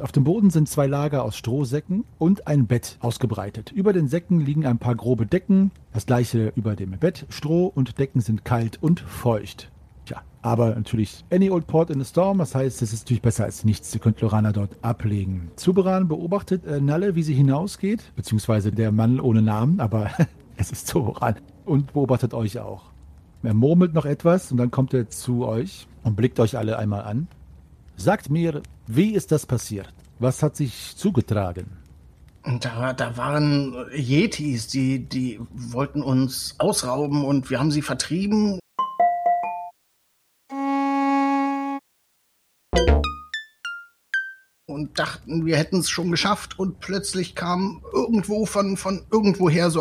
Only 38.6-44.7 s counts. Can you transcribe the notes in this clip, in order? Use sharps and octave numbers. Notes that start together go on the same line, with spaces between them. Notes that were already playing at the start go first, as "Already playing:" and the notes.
C6
F5
F5
A5
C#4
B1 F3 B4 G6
D2 A#3
D#6
A6
F6
G6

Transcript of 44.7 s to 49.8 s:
und dachten, wir hätten es schon geschafft und plötzlich kam irgendwo von, von irgendwoher so